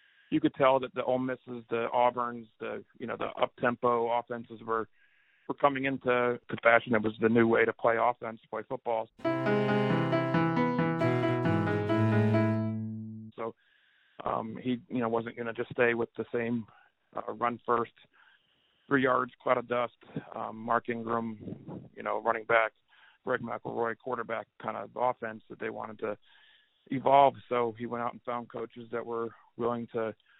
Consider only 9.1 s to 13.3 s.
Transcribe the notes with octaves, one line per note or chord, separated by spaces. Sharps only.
C3 E4
G#3
G#3
E3
E4
E3
B3
E3
B2 E4
E4
G#2 E3
G#3
A2 E4
G#3
E4